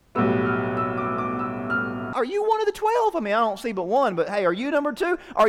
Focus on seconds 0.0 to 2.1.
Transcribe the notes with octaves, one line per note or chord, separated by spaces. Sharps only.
B1 A2 G3 B3 E6
F6
E6
D6
D6
E6
F6